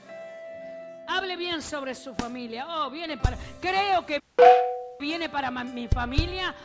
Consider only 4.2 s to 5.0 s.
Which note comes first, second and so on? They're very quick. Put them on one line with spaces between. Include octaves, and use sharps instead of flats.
B4 F5 F#5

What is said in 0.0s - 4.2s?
Hable bien sobre su familia. Oh, viene para. Creo que